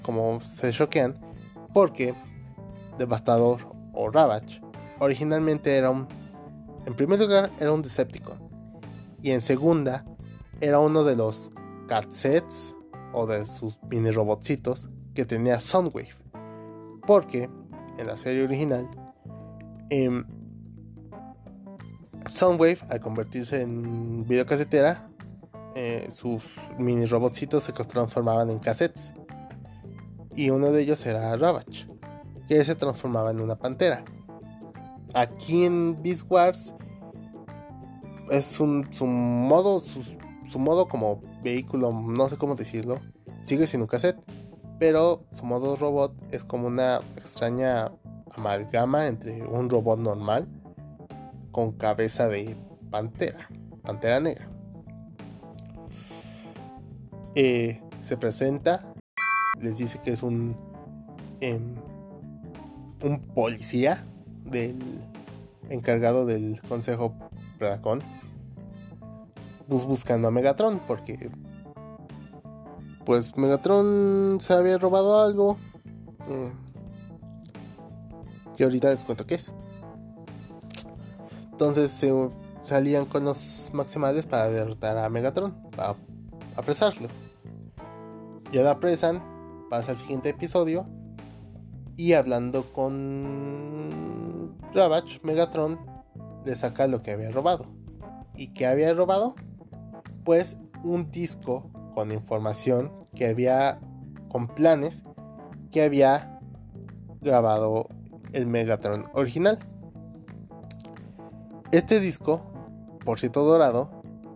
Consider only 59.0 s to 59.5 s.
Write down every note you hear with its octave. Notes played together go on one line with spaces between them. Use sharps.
C#6 E6 G6 B6 D7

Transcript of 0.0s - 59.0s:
como se choquean porque devastador o Ravage originalmente era un en primer lugar era un Decepticon y en segunda era uno de los catsets o de sus mini robotcitos que tenía Soundwave porque en la serie original, eh, Soundwave, al convertirse en videocasetera, eh, sus mini robotcitos se transformaban en cassettes. Y uno de ellos era Ravage, que se transformaba en una pantera. Aquí en Beast Wars es un, su modo, su modo como vehículo, no sé cómo decirlo, sigue siendo un cassette, pero su modo robot es como una extraña amalgama entre un robot normal con cabeza de pantera, pantera negra. Eh, se presenta,